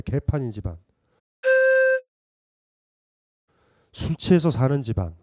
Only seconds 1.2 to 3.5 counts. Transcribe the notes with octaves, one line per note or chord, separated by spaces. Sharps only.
C5